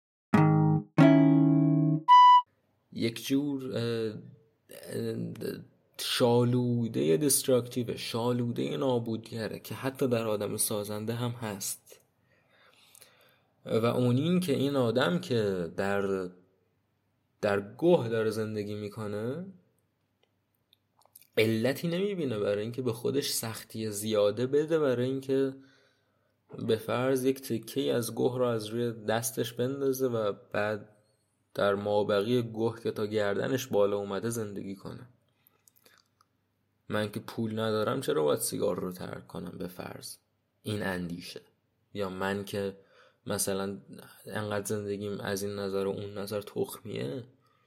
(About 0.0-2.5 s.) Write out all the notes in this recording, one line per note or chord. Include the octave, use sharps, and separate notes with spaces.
G#2 D#3
D#3 C#4 E4
B5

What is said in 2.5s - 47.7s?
یک جور شالوده دستراکتیو شالوده نابودگره که حتی در آدم سازنده هم هست. و اون این که این آدم که در در گوه داره زندگی می‌کنه علتی نمی‌بینه برای اینکه به خودش سختی زیاده بده برای اینکه به فرض یک تکه از گوه رو از روی دستش بندازه و بعد در مابقی گوه که تا گردنش بالا اومده زندگی کنه. من که پول ندارم چرا باید سیگار رو ترک کنم به فرض؟ این اندیشه. یا من که مثلا انقدر زندگیم از این نظر و اون نظر تخمیه